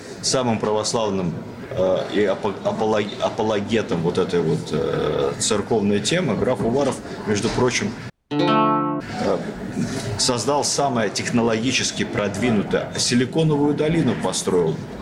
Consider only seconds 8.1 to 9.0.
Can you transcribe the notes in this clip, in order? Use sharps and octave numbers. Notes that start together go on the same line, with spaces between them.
D3
F3
A3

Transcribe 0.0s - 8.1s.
самым православным э, и апологетом вот этой вот э, церковной темы, граф Уваров, между прочим,